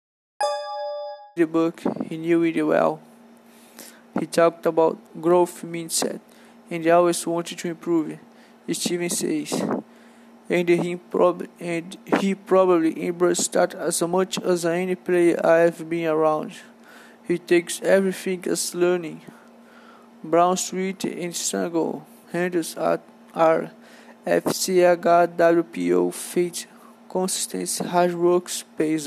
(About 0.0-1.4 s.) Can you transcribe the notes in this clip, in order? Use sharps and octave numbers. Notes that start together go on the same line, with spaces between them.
D5 G#5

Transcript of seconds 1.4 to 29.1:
the book, he knew it well. He talked about growth mindset and always wanted to improve. Steven says, and he, prob- and he probably embraced that as much as any player I have been around. He takes everything as learning. Brown Street and Strangle handles at our FCHWPO Fate consistency hard work pays